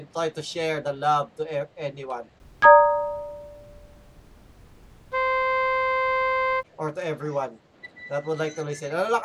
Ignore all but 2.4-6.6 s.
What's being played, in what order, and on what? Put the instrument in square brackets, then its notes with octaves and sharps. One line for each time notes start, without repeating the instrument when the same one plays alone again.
[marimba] D5 A#5 D#6 G#6
[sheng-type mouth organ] C5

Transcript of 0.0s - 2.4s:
and try to share the love to e- anyone